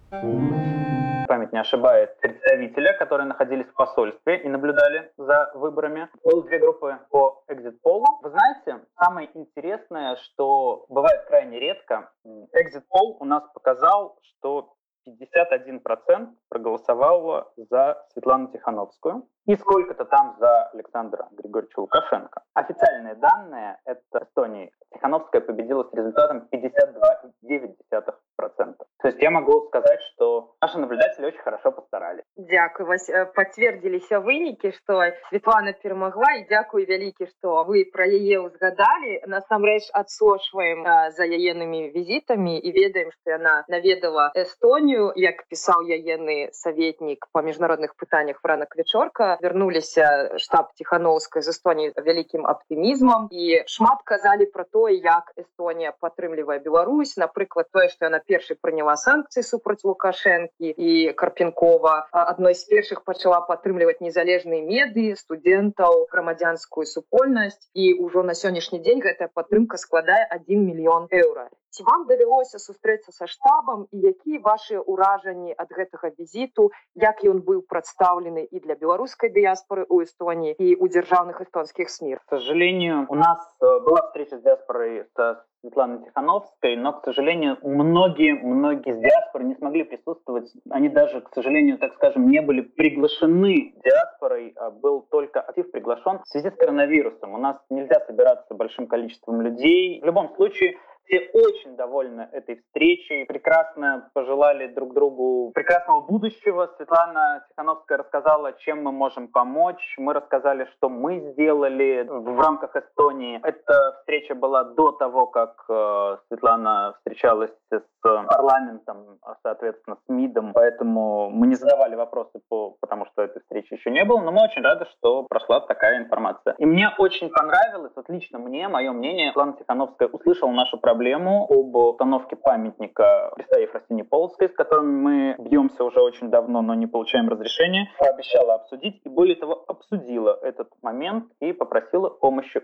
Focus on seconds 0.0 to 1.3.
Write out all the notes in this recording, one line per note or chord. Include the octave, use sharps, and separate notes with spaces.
G3
A#2 A3
C3
D3 A#3
D#3 C4
D3
C3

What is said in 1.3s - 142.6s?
память не ошибает, представителя, которые находились в посольстве и наблюдали за выборами. Было две группы по экзит-полу. Вы знаете, самое интересное, что бывает крайне редко, экзит-пол у нас показал, что 51% проголосовало за Светлану Тихановскую и сколько-то там за Александра Григорьевича Лукашенко. Официальные данные– это Эстонии. Тихановская победила с результатом 52,9%. То есть я магу сказаць, што нашы наблюдатели очень хорошо постаралі. Дякую вас э, пацвердзіліся вынікі, што Светлана перамагла і дзякую вялікі, што вы пра яе ўзгадалі. Насамрэч адсочваем э, за яенымі візітамі і ведаем, што яна наведала Эстонію, як пісаў яены саветнік па міжнародных пытаннях ранак вечорка вярнуліся э, штаб тихохановскай з Эстоніі вялікім аптымізмам і шмат казалі пра тое, як Эстонія падтрымлівае Беларусь, напрыклад тое, што яна першы прыняла санкцыі супраць Лукашэнкі і Карпенкова. Адной з першых пачала падтрымліваць незалежныя медыі, студэнтаў, грамадзянскую супольнасць і ўжо на сённяшні дзень гэтая падтрымка складае 1 мільён еўра. Ці вам давялося сустрэцца са штабам і якія вашыя ўражанні ад гэтага візіту, як ён быў прадстаўлены і для беларускай дыяспоры ў Эстоніі і у дзяржаўных эстонскіх смір. К сожалению, у нас э, была встреча с диаспорой с Светланы Тихановской, но, к сожалению, многие-многие из диаспоры не смогли присутствовать. Они даже, к сожалению, так скажем, не были приглашены диаспорой, а был только актив приглашен в связи с коронавирусом. У нас нельзя собираться большим количеством людей. В любом случае, Все очень довольны этой встречей, прекрасно пожелали друг другу прекрасного будущего. Светлана Тихановская рассказала, чем мы можем помочь. Мы рассказали, что мы сделали в рамках Эстонии. Эта встреча была до того, как э, Светлана встречалась с парламентом, а, соответственно, с МИДом, поэтому мы не задавали вопросы, по, потому что этой встречи еще не было, но мы очень рады, что прошла такая информация. И мне очень понравилось, вот лично мне, мое мнение, Светлана Тихановская услышала нашу проблему об установке памятника Христа Ефросинии Полоцкой, с которым мы бьемся уже очень давно, но не получаем разрешения, пообещала обсудить и более того обсудила этот момент и попросила помощи